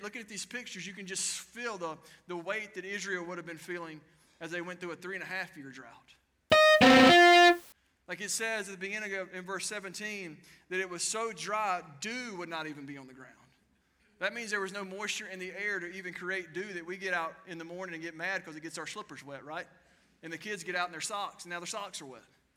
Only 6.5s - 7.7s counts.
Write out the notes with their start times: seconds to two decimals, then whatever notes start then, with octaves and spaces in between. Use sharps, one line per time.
6.52 D#5
6.82 B3 C4
7.09 F4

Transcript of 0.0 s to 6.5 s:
Looking at these pictures, you can just feel the, the weight that Israel would have been feeling as they went through a three and a half year drought.